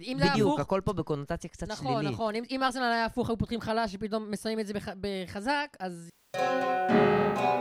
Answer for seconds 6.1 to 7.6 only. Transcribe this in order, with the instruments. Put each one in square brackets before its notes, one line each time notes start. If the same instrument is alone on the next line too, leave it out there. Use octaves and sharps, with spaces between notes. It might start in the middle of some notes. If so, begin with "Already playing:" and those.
[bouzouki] F#3 C4
F#3
[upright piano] D#1 B1 G#3
[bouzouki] C3 G3 B3 [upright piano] G#5